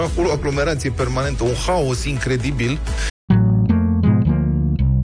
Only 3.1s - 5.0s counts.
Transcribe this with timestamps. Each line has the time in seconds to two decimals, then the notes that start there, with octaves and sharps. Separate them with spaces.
3.30 A1 A2 F#3
3.69 F2 A3 A#3
4.03 G#2 B2 F3 G#3
4.25 D2 F3 A#3
4.79 C2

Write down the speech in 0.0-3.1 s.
Era acolo o aglomerație permanentă, un haos incredibil.